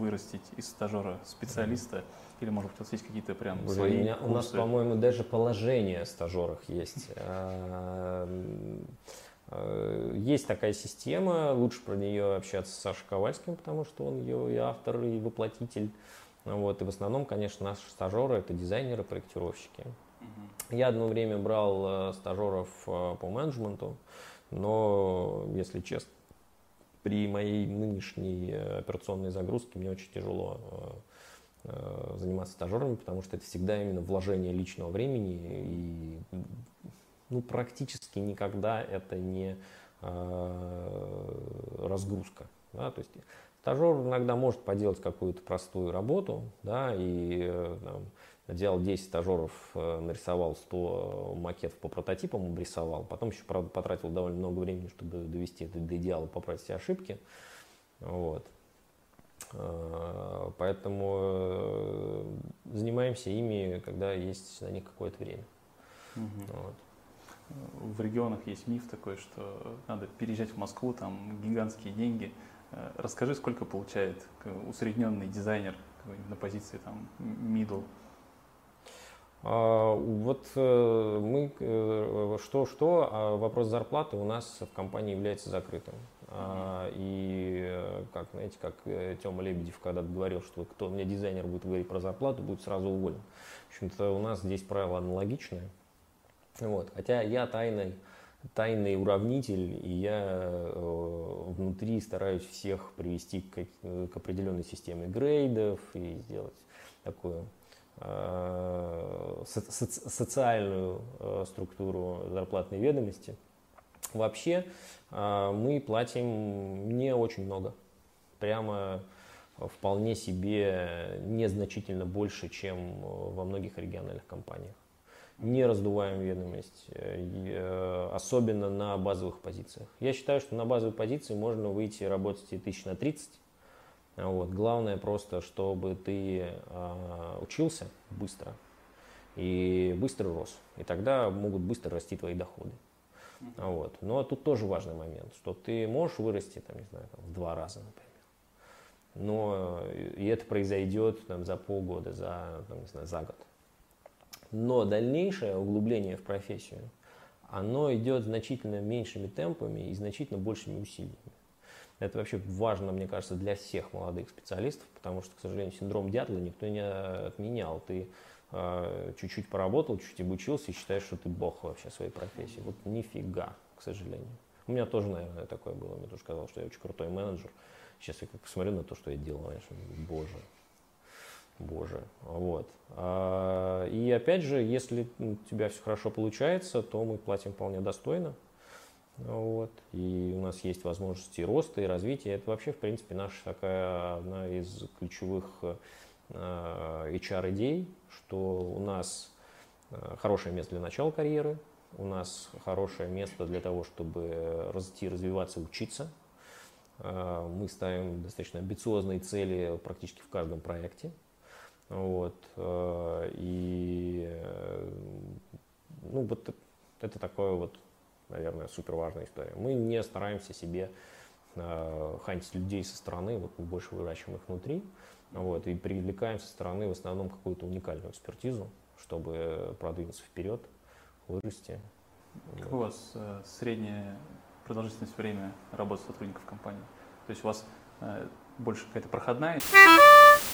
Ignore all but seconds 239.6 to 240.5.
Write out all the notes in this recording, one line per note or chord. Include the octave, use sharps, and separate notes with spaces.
G4
E4
D5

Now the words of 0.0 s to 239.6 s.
вырастить из стажера специалиста? Или, может быть, у вас есть какие-то прям Уже свои у, меня, у нас, по-моему, даже положение о стажерах есть. А, а, есть такая система, лучше про нее общаться с Сашей Ковальским, потому что он ее и автор, и воплотитель. Вот, и в основном, конечно, наши стажеры– это дизайнеры, проектировщики. Я одно время брал э, стажеров э, по менеджменту, но, если честно, при моей нынешней э, операционной загрузке мне очень тяжело заниматься стажерами, потому что это всегда именно вложение личного времени и ну, практически никогда это не разгрузка. Да? То есть стажер иногда может поделать какую-то простую работу, да, и там, делал 10 стажеров, э, нарисовал 100 макетов по прототипам, обрисовал. Потом еще, правда, потратил довольно много времени, чтобы довести это до идеала, поправить все ошибки. Вот. Э, поэтому э, занимаемся ими, когда есть на них какое-то время. Угу. Вот. В регионах есть миф такой, что надо переезжать в Москву, там гигантские деньги. Расскажи, сколько получает усредненный дизайнер на позиции там middle вот э, мы, что-что, э, а вопрос зарплаты у нас в компании является закрытым. Mm-hmm. И э, как, знаете, как Тёма Лебедев когда говорил, что кто мне дизайнер будет говорить про зарплату, будет сразу уволен. В общем-то, у нас здесь правило аналогичное. Вот. Хотя я тайный, тайный уравнитель, и я внутри стараюсь всех привести к, к определенной системе грейдов и сделать такую социальную э, структуру зарплатной ведомости. Вообще э, мы платим не очень много. Прямо вполне себе незначительно больше, чем во многих региональных компаниях. Не раздуваем ведомость, особенно на базовых позициях. Я считаю, что на базовой позиции можно выйти работать и тысяч на 30, вот. Главное просто, чтобы ты э, учился быстро и быстро рос. И тогда могут быстро расти твои доходы. Вот. Но тут тоже важный момент, что ты можешь вырасти там, не знаю, там, в два раза, например. но и это произойдет там, за полгода, за, там, не знаю, за год. Но дальнейшее углубление в профессию, оно идет значительно меньшими темпами и значительно большими усилиями. Это вообще важно, мне кажется, для всех молодых специалистов, потому что, к сожалению, синдром дятла никто не отменял. Ты э, чуть-чуть поработал, чуть-чуть обучился и считаешь, что ты бог вообще своей профессии. Вот нифига, к сожалению. У меня тоже, наверное, такое было. Мне тоже казалось, что я очень крутой менеджер. Сейчас я как посмотрю на то, что я делал, конечно, боже, боже. Вот. А, и опять же, если у тебя все хорошо получается, то мы платим вполне достойно. Вот. И у нас есть возможности роста и развития. Это вообще, в принципе, наша такая одна из ключевых HR-идей, а, что у нас а, хорошее место для начала карьеры, у нас хорошее место для того, чтобы расти, развиваться, учиться. А, мы ставим достаточно амбициозные цели практически в каждом проекте. Вот. И э, ну, вот это такое вот наверное, супер важная история. Мы не стараемся себе э, хантить людей со стороны, вот мы больше выращиваем их внутри, вот, и привлекаем со стороны в основном какую-то уникальную экспертизу, чтобы продвинуться вперед, вырасти. Как у вас э, средняя продолжительность времени работы сотрудников компании? То есть у вас э, больше какая-то проходная